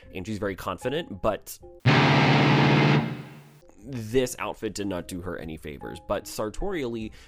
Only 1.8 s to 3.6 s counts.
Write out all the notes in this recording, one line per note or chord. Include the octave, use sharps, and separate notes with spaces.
D2 C3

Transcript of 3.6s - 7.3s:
this outfit did not do her any favors. But sartorially,